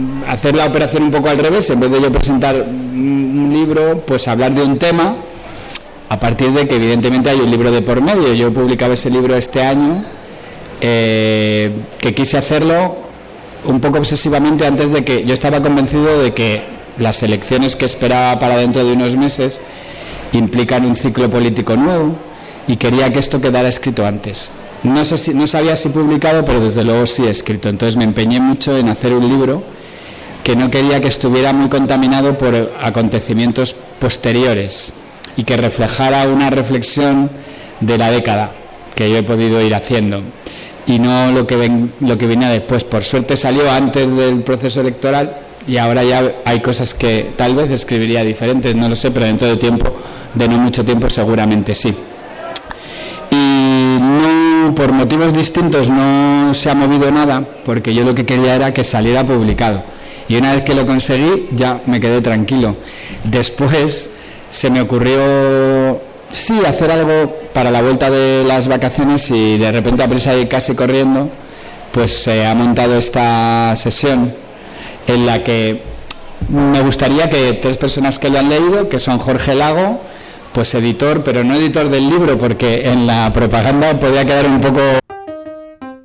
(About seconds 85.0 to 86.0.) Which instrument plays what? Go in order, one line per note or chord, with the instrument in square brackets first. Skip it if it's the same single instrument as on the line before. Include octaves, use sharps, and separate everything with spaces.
[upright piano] G4
D#4
D#4
C4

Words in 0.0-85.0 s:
hacer la operación un poco al revés. En vez de yo presentar un libro, pues hablar de un tema a partir de que evidentemente hay un libro de por medio. Yo publicaba ese libro este año, eh, que quise hacerlo un poco obsesivamente antes de que yo estaba convencido de que las elecciones que esperaba para dentro de unos meses implican un ciclo político nuevo y quería que esto quedara escrito antes. No, sé si, no sabía si publicado, pero desde luego sí escrito. Entonces me empeñé mucho en hacer un libro que no quería que estuviera muy contaminado por acontecimientos posteriores y que reflejara una reflexión de la década que yo he podido ir haciendo y no lo que, ven, lo que venía después. Por suerte salió antes del proceso electoral y ahora ya hay cosas que tal vez escribiría diferentes, no lo sé, pero dentro de tiempo, de no mucho tiempo seguramente sí. Y no, por motivos distintos no se ha movido nada, porque yo lo que quería era que saliera publicado. Y una vez que lo conseguí, ya me quedé tranquilo. Después se me ocurrió, sí, hacer algo para la vuelta de las vacaciones y de repente a prisa y casi corriendo, pues se ha montado esta sesión en la que me gustaría que tres personas que lo han leído, que son Jorge Lago, pues editor, pero no editor del libro, porque en la propaganda podía quedar un poco